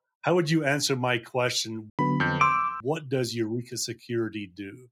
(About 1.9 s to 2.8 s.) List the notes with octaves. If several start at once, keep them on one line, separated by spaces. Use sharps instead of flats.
D3 F#3 B3 B5
F2 G6
C6 D6 E6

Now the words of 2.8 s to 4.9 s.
What does Eureka Security do?